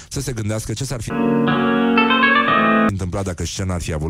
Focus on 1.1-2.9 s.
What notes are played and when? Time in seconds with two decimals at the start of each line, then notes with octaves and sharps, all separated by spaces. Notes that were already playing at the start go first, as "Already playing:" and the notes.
Already playing: D3 F#3 A#3 C#4
1.48 F#3 A#3 C#4
1.98 A4
2.10 C5
2.23 C#5
2.35 D5
2.48 E3 A3 C4 D#5